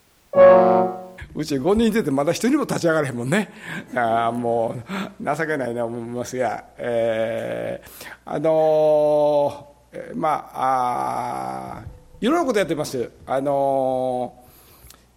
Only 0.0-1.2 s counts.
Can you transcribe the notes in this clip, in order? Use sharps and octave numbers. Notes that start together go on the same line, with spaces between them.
A#2 F#3 C#5